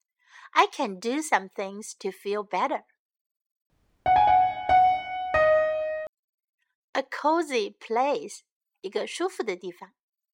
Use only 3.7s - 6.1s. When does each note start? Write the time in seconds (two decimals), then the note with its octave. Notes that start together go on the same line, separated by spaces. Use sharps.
4.06 F#5
4.16 G#5
4.27 F#5
4.69 F#5
5.34 D#5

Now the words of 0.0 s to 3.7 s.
I can do some things to feel better.